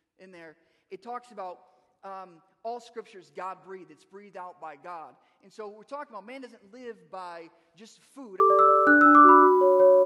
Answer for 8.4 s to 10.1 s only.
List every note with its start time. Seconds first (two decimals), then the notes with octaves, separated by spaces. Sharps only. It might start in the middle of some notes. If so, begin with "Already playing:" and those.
Already playing: G4 A4 D6
8.50 D5
8.59 E6
8.68 D5
8.87 D4 F#6
9.01 D4 E6
9.15 D6
9.24 F#4 B5
9.42 F#4
9.61 C#5
9.80 C#5